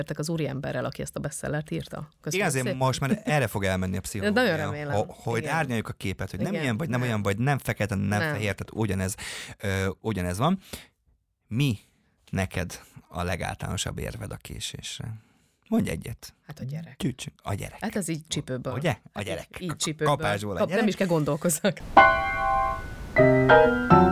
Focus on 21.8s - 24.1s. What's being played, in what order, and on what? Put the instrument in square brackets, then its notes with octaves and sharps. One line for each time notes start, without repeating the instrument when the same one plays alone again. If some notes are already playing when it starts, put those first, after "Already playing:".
[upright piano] E5 G5 C6 C#6 F#6 C7
C3 D#5 E5 B6
A#4 B4 D#5 G#5 F6 G6
B3
F2 F#3 F4 F#4 A5 E6